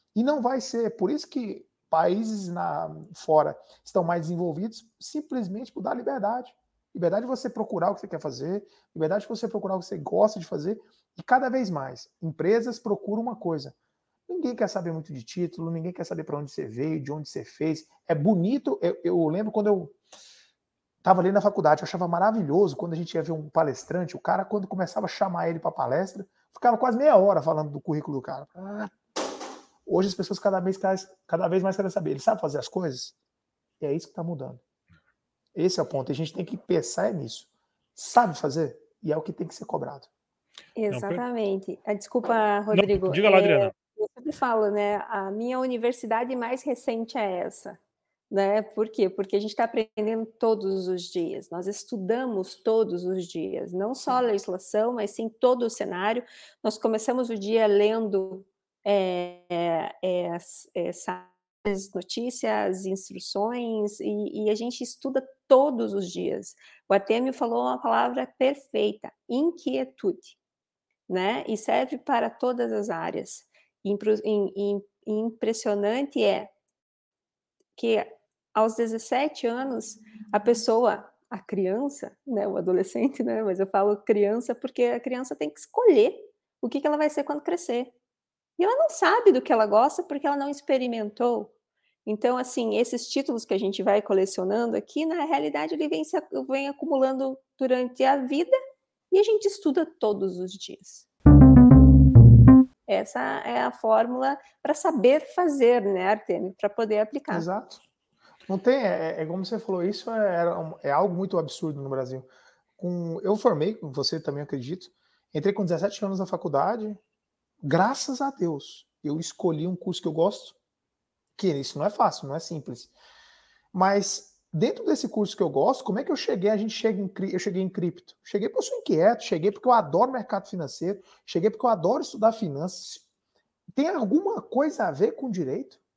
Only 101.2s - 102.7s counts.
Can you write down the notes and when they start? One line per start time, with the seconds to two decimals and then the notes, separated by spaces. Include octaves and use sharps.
101.26 C#2 C#3 D4
101.41 C4
101.56 B3
101.71 C#2 C#3 C4
102.15 C2 A#2
102.48 C4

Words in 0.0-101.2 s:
E não vai ser. Por isso que países na, fora estão mais desenvolvidos simplesmente por dar liberdade. Liberdade de você procurar o que você quer fazer, liberdade de você procurar o que você gosta de fazer. E cada vez mais, empresas procuram uma coisa: Ninguém quer saber muito de título, ninguém quer saber para onde você veio, de onde você fez. É bonito. Eu, eu lembro quando eu estava ali na faculdade, eu achava maravilhoso quando a gente ia ver um palestrante, o cara, quando começava a chamar ele para palestra, ficava quase meia hora falando do currículo do cara. Ah, hoje as pessoas cada vez, cada vez mais querem saber. Ele sabe fazer as coisas? E é isso que está mudando. Esse é o ponto. A gente tem que pensar nisso. Sabe fazer? E é o que tem que ser cobrado. Exatamente. Não, Desculpa, Rodrigo. Não, diga lá, Adriana. É eu sempre falo, né? A minha universidade mais recente é essa. Né? Por quê? Porque a gente está aprendendo todos os dias, nós estudamos todos os dias, não só a legislação, mas sim todo o cenário. Nós começamos o dia lendo é, é, é, as notícias, instruções, e, e, a gente estuda todos os dias. O Artemio falou uma palavra perfeita: inquietude, né? E serve para todas as áreas impressionante é que aos 17 anos a pessoa, a criança, né, o adolescente, né, mas eu falo criança porque a criança tem que escolher o que, que ela vai ser quando crescer. E ela não sabe do que ela gosta porque ela não experimentou. Então, assim, esses títulos que a gente vai colecionando aqui, na realidade, ele vem, se, vem acumulando durante a vida e a gente estuda todos os dias.